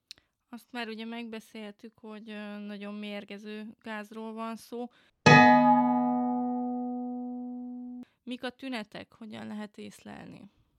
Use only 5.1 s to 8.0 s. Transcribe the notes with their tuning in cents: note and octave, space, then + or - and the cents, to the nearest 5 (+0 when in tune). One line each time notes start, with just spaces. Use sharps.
B3 +0 D#5 +0 G#5 +30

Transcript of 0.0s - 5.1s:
Azt már ugye megbeszéltük, hogy nagyon mérgező gázról van szó.